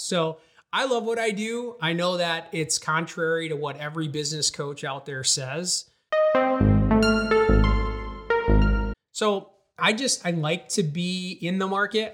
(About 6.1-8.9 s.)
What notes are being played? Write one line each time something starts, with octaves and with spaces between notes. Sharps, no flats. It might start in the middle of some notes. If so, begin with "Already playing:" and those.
D#5
C4
G#1
A3
F6
A4
G#1
C6
A#4
G#1
F6